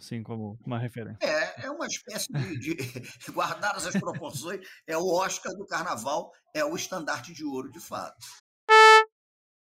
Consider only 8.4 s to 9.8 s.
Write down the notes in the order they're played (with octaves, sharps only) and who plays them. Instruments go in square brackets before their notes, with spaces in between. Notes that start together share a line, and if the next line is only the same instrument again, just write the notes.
[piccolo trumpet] A4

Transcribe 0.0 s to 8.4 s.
Assim como uma referência. É, é uma espécie de, de guardadas as proporções, é o Oscar do Carnaval, é o estandarte de ouro de fato.